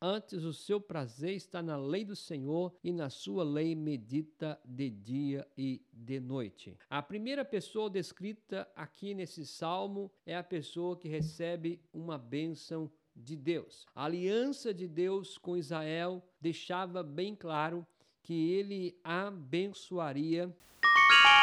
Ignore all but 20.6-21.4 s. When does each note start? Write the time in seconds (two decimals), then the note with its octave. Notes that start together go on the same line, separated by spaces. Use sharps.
20.83 D6 A#6
20.96 C#6 C#7
21.10 F6 G#6 D#7 F7 F#7
21.25 G#5 C#6 D7 G7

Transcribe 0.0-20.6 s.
Antes o seu prazer está na lei do Senhor e na sua lei medita de dia e de noite. A primeira pessoa descrita aqui nesse salmo é a pessoa que recebe uma bênção de Deus. A aliança de Deus com Israel deixava bem claro que ele abençoaria